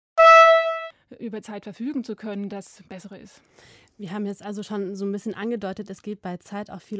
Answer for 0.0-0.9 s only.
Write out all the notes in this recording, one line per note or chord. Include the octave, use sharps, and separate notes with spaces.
E5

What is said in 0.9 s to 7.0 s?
über Zeit verfügen zu können, das Bessere ist. Wir haben jetzt also schon so ein bisschen angedeutet, es geht bei Zeit auch viel